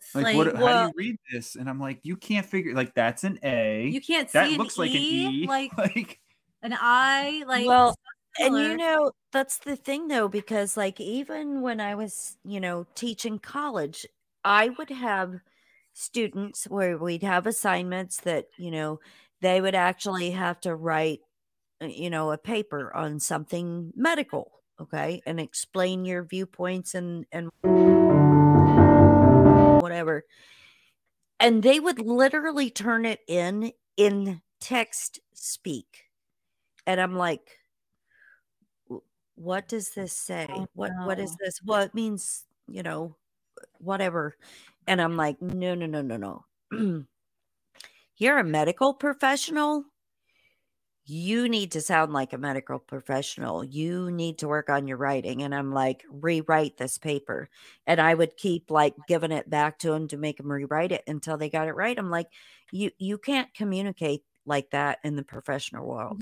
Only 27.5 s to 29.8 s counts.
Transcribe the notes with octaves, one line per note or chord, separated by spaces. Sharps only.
F#3 E4
F#3
D3 D4
D3
F#1
F#1
F#1
C3
C#2 D4